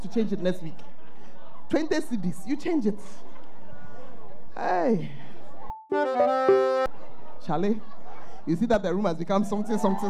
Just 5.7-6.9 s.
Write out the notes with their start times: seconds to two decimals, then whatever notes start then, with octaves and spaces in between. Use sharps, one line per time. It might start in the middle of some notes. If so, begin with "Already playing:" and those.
Already playing: A5
5.92 D4 G4
6.03 C4
6.14 B3
6.20 D5
6.26 C4
6.49 G4